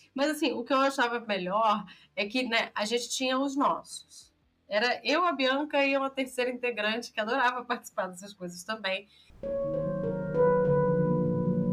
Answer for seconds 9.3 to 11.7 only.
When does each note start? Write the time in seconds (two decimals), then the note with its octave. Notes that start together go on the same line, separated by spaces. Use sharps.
9.43 A#3 C#5
9.64 D#3
9.74 C5
9.84 F#3
10.04 C3 A#4
10.24 D#3
10.35 B4
10.44 F#3
10.65 D3 B4
10.85 F3
11.05 A#3
11.25 A#2
11.45 F#3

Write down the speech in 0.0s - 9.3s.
Mas assim, o que eu achava melhor é que né, a gente tinha os nossos. Era eu, a Bianca e uma terceira integrante que adorava participar dessas coisas também.